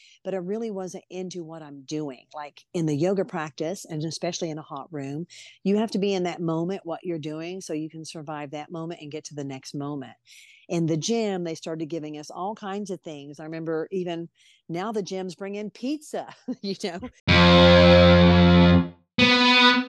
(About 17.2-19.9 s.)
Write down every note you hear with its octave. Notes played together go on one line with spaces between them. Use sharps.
F2
B3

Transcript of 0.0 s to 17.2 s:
but I really wasn't into what I'm doing. Like in the yoga practice, and especially in a hot room, you have to be in that moment, what you're doing, so you can survive that moment and get to the next moment. In the gym they started giving us all kinds of things. I remember even now the gyms bring in pizza you know